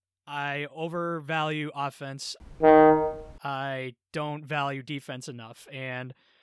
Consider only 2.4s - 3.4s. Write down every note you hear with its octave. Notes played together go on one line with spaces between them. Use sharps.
D#3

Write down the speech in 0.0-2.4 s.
I overvalue offense.